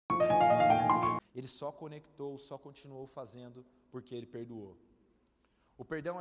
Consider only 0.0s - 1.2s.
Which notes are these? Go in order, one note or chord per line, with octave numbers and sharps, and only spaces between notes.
F3 C#6
D#5
F3 G#5
F5
A#2 D#5
F5
A#2 G5
G#5
F3 C6
C#6